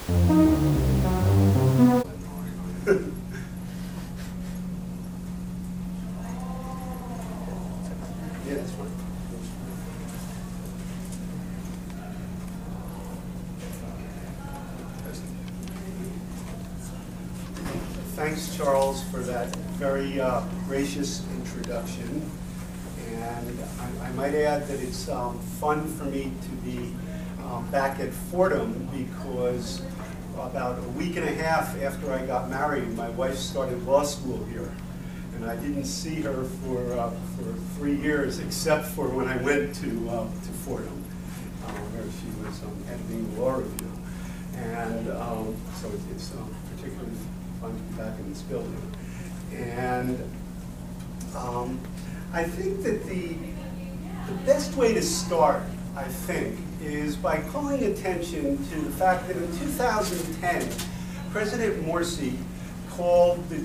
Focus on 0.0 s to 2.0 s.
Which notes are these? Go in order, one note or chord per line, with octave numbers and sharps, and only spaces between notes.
F2
D#4
D2
C2
F#3
G2
G2
C3
B3